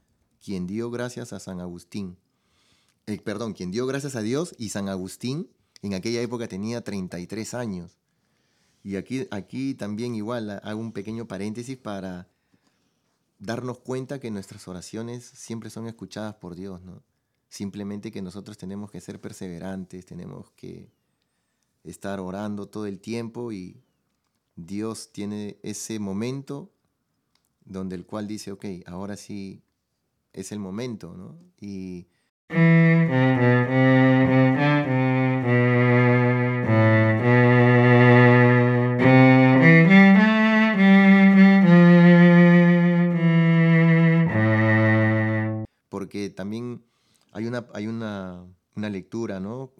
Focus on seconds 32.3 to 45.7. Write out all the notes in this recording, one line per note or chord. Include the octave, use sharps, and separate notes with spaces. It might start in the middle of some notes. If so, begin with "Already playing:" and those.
E3
C3
B2
C3
C3
D3
C3
B2
A2
B2
C3
E3
G3
A3
G3
G3
F3
E3
A2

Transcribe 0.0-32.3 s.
quien dio gracias a San Agustín. Eh, perdón, quien dio gracias a Dios y San Agustín en aquella época tenía 33 años. Y aquí, aquí también igual hago un pequeño paréntesis para darnos cuenta que nuestras oraciones siempre son escuchadas por Dios, ¿no? Simplemente que nosotros tenemos que ser perseverantes, tenemos que estar orando todo el tiempo y Dios tiene ese momento donde el cual dice, ok, ahora sí es el momento, ¿no? Y